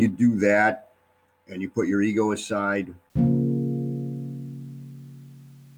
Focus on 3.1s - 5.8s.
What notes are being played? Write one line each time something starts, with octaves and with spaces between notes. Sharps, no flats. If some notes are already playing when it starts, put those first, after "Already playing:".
C#3 F3 A#3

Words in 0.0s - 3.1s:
you do that, and you put your ego aside,